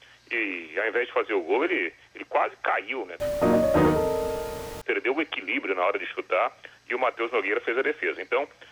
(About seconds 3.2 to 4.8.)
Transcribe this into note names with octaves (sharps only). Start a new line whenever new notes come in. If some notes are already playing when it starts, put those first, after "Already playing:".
Already playing: D5
A#1 A#2 F#3 A#3 D#4 D#5
D#5
C#5
D#2 D#3 F#3 B3 D#4 D#5
A#4
A4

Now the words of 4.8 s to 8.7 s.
Perdeu o equilíbrio na hora de chutar e o Matheus Nogueira fez a defesa. Então,